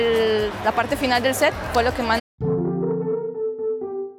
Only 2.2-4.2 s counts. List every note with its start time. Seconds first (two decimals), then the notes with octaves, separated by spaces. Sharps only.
2.41 D2 D3 F3 C4 A4
2.57 F4
2.65 G4
2.82 A#4
2.88 A4
3.01 A4
3.11 A#4
3.34 A4
3.59 A4
3.81 G4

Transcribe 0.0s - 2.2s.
la parte final del set fue lo que más